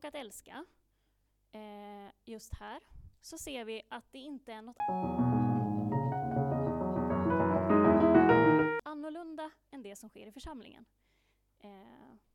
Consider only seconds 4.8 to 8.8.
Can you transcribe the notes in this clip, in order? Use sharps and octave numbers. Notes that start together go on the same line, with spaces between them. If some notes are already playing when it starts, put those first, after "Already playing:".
Already playing: G#5
F#3
E2
B2
G#2
A#1
G#2
A#1
C#3 A#5
C#3
F#5
D#2
C#3 F#5
E2 D#5
E2
F#3
E2
F#2 C#5
E3 B4
F#2
E4
F#2
G#3 D#4
E2 E4
G#3 E4
E3 F#4
A#1 A#4
D#3
A#4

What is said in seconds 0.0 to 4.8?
att älska, eh, just här, så ser vi att det inte är något